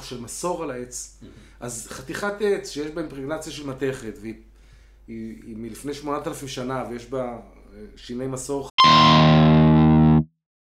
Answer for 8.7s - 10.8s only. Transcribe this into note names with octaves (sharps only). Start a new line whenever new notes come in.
D#2 C6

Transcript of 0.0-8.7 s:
של מסור על העץ. אז חתיכת עץ שיש בה אימפרגנציה של מתכת, והיא היא, היא מלפני 8,000 שנה ויש בה אה, שיני מסור